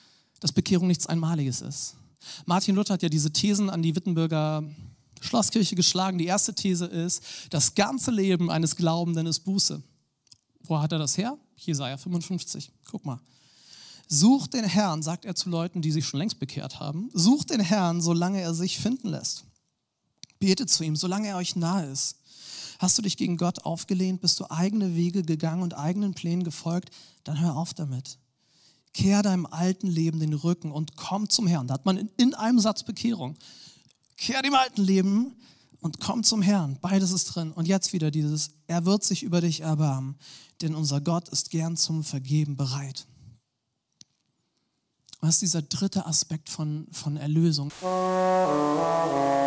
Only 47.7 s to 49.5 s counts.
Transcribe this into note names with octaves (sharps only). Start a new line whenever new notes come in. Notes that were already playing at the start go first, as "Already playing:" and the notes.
F#3
D3
E3
C#3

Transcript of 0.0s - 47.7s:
dass Bekehrung nichts Einmaliges ist. Martin Luther hat ja diese Thesen an die Wittenbürger Schlosskirche geschlagen. Die erste These ist, das ganze Leben eines Glaubenden ist Buße. Wo hat er das her? Jesaja 55. Guck mal. Sucht den Herrn, sagt er zu Leuten, die sich schon längst bekehrt haben. Sucht den Herrn, solange er sich finden lässt. Betet zu ihm, solange er euch nahe ist. Hast du dich gegen Gott aufgelehnt, bist du eigene Wege gegangen und eigenen Plänen gefolgt, dann hör auf damit. Kehr deinem alten Leben den Rücken und komm zum Herrn. Da hat man in, einem Satz Bekehrung kehr dem alten Leben und komm zum Herrn. Beides ist drin. Und jetzt wieder dieses, er wird sich über dich erbarmen, denn unser Gott ist gern zum Vergeben bereit. Das ist dieser dritte Aspekt von, von Erlösung.